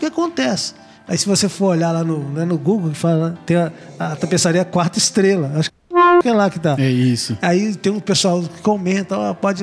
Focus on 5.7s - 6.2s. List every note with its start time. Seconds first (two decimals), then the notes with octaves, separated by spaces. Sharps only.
5.93 F4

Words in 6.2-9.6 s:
que é lá que tá. É isso. Aí tem um pessoal que comenta, ó, pode